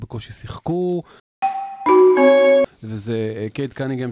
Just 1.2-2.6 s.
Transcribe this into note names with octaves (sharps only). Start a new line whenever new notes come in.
G5
D#4 F#4
C4 C#5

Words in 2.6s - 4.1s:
וזה אה, קייד קנינגהאם